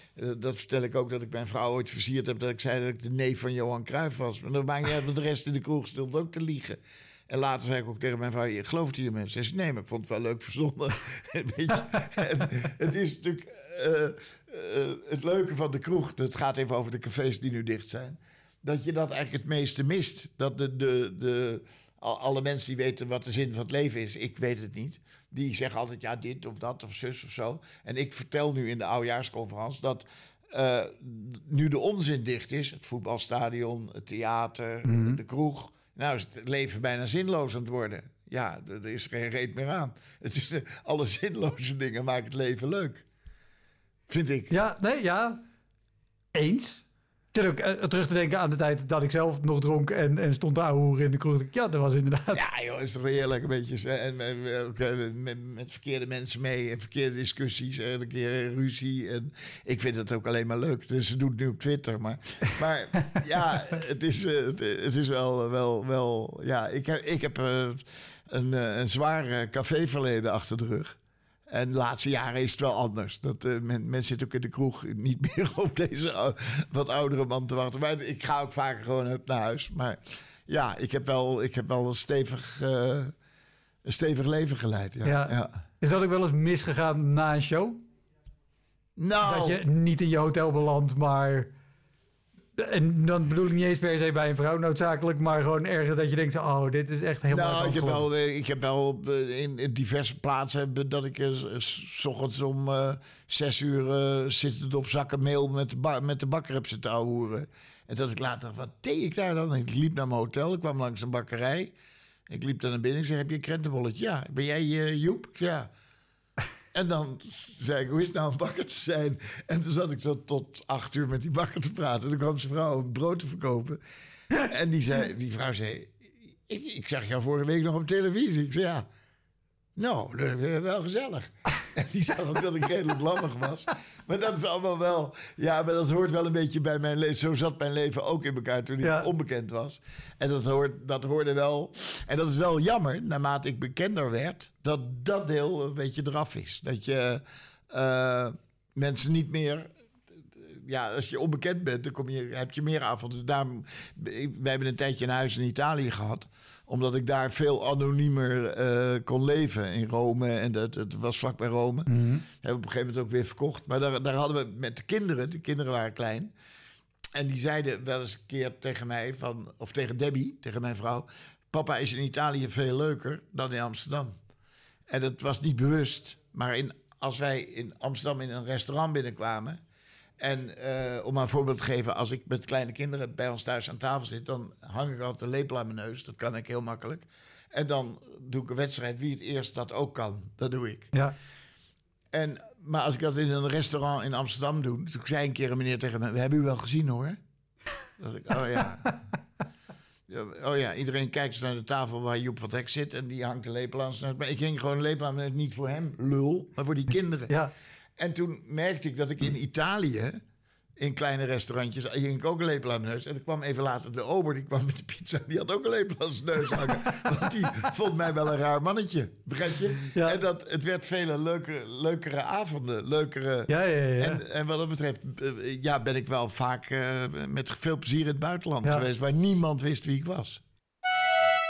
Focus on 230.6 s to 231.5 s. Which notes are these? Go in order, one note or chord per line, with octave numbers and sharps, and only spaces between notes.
E5 F#5